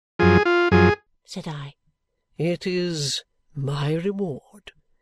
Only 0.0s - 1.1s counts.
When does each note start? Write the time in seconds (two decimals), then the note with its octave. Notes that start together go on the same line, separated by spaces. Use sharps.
0.19 F#2 F3 G#4
0.45 F4
0.71 F#2 F3 G#4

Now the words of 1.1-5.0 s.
said I. "It is my reward,"